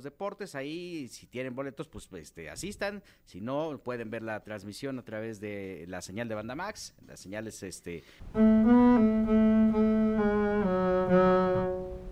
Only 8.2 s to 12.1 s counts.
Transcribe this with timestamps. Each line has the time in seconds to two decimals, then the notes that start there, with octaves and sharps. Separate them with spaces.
8.35 A3
8.66 B3
8.96 A3
9.26 A3
9.72 A3
10.18 G#3
10.64 F#3
11.09 F#3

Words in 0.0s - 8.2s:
Deportes. Ahí, si tienen boletos, pues este, asistan. Si no, pueden ver la transmisión a través de la señal de Bandamax, las señales este,